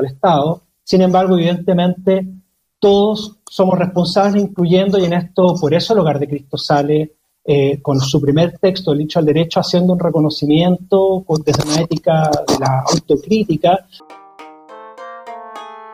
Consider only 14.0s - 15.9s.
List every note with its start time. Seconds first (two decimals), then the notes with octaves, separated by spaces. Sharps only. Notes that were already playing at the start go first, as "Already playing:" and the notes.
Already playing: D#3
14.10 G3
14.39 D#3
14.69 A3 C5
14.98 A#3 C5
15.27 A3 A#3
15.56 G#4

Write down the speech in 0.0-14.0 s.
al Estado. Sin embargo, evidentemente, todos somos responsables, incluyendo, y en esto, por eso el Hogar de Cristo sale eh, con su primer texto, el dicho al derecho, haciendo un reconocimiento desde una ética de la autocrítica